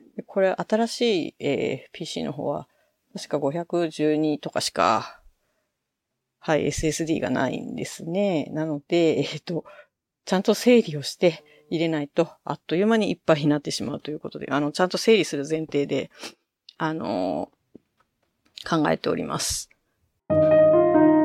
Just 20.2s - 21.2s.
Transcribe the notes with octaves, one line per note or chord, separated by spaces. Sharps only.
G2 D#3 D#5
D#5
F4
D#4